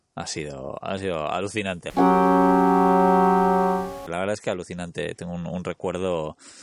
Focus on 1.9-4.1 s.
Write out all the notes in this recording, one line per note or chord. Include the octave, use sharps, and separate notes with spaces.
F#3 C#4 G4 F#5 G5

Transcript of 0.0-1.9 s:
ha sido, ha sido alucinante.